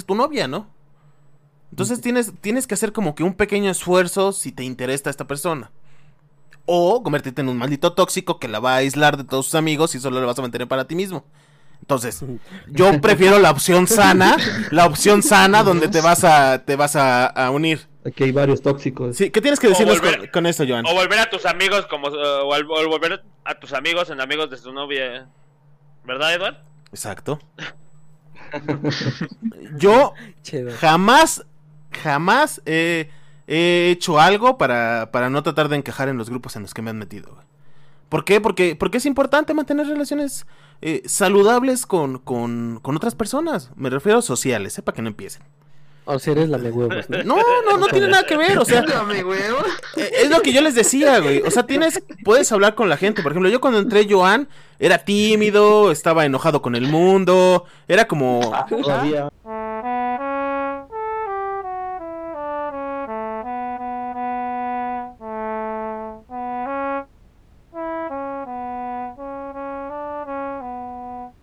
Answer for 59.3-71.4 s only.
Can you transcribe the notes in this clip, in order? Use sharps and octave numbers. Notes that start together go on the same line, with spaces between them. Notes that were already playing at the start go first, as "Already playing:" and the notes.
A3
B3
C#4
A4
G4
F#4
E4
D4
C#4
A3
B3
B3
B3
A3
B3
C#4
E4
C#4
B3
C#4
C#4
D4
C#4
B3